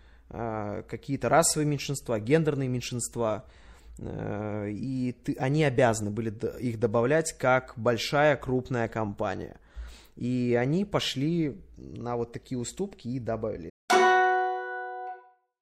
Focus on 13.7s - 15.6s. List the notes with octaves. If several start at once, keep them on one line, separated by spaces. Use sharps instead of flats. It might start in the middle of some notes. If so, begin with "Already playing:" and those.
F#4 B4 F#5